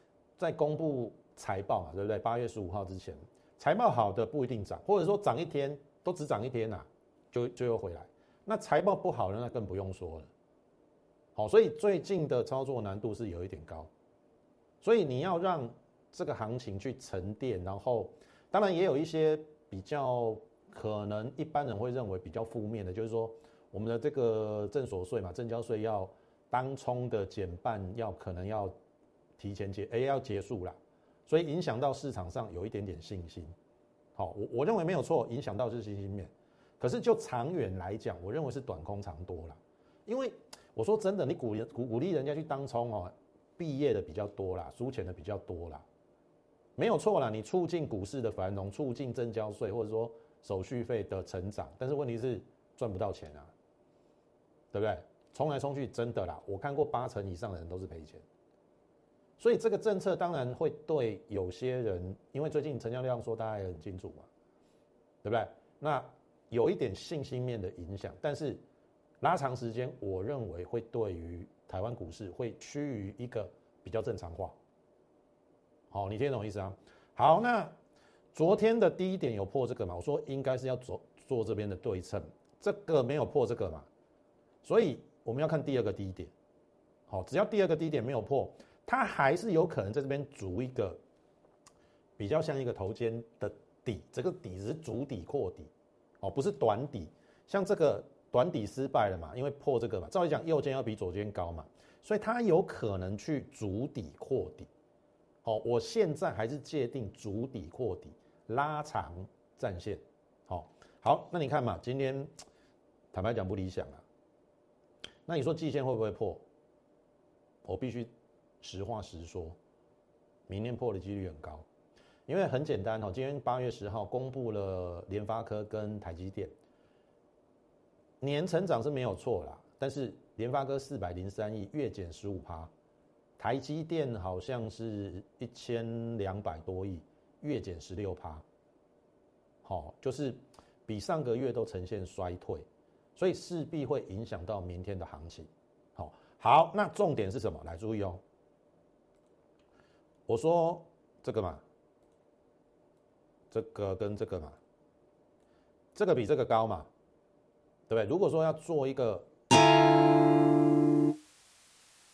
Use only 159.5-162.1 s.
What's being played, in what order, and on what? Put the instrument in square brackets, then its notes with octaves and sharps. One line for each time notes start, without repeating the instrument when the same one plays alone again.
[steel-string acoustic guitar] D3 E4 F4 G#5 A#5